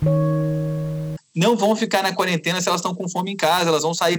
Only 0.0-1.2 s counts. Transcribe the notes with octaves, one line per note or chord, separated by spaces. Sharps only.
D#3 C#5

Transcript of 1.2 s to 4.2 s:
não vão ficar na quarentena se elas estão com fome em casa, elas vão sair